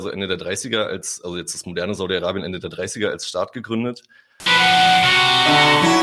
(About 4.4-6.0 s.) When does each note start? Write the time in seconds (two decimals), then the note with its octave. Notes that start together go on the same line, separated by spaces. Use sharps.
4.47 F3 D4 B4
4.59 F#5
5.04 C3 F#4
5.46 D3 D#5
5.82 F#3 E4